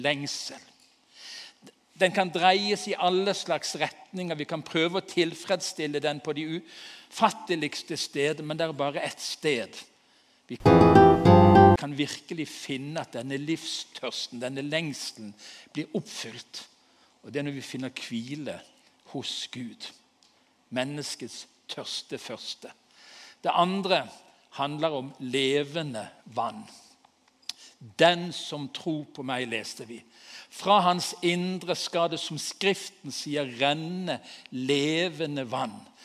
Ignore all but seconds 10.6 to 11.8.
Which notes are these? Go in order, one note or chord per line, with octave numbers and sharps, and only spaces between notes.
F2 E3 G#4
G#4
G4
G2 F3 G#4
G4